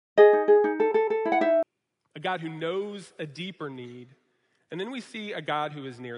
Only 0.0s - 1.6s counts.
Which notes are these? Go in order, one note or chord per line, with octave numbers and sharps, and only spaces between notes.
G#4 D#5
D#4
G#4
D#4
A4
A4
A4
E4
F#5
D#4 E5